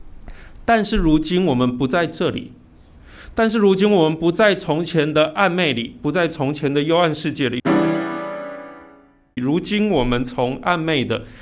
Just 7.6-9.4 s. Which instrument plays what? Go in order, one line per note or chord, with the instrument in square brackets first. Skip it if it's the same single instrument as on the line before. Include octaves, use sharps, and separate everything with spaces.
[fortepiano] C#3 E3 G3 B3 C#4 D4